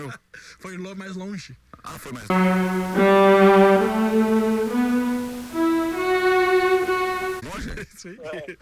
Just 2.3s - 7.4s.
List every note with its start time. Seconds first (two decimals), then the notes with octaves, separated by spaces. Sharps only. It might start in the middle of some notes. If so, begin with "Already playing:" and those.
Already playing: F#3
2.95 G3
3.81 A3
4.69 B3
5.55 E4
5.98 F#4
6.85 F#4